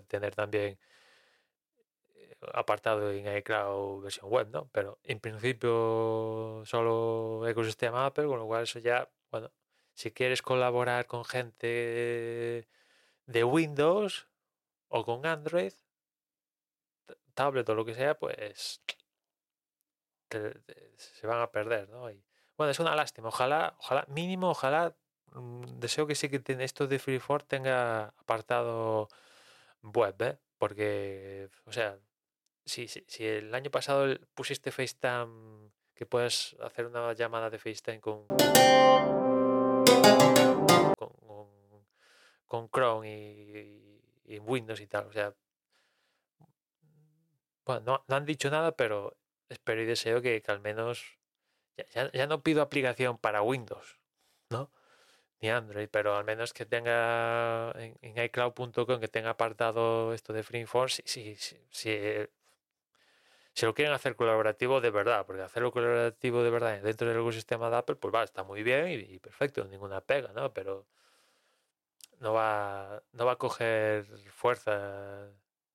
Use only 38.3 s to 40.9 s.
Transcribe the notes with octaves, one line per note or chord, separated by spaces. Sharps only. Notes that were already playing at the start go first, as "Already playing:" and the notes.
Already playing: D2 C3 G3
D4
C4
B2 G3 C4
B3
G#3
D3
D3
G#1 G2 D3 G3
F3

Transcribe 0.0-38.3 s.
tener también eh, apartado en iCloud versión web, ¿no? Pero en principio solo ecosistema Apple, con lo cual eso ya, bueno, si quieres colaborar con gente de Windows o con Android, tablet o lo que sea, pues se van a perder, ¿no? Bueno, es una lástima. Ojalá, ojalá, mínimo, ojalá, mm, deseo que sí que esto de Freeform tenga apartado web, ¿eh? Porque, o sea, si, si, el año pasado pusiste FaceTime, que puedes hacer una llamada de FaceTime con,